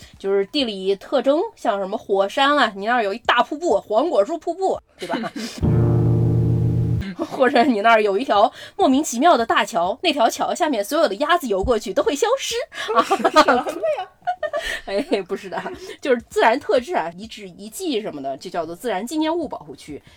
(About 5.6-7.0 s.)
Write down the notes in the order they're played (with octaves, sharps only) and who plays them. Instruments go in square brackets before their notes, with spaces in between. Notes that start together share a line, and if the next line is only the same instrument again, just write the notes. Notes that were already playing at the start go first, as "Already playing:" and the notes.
[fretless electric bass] E1 A#2 D3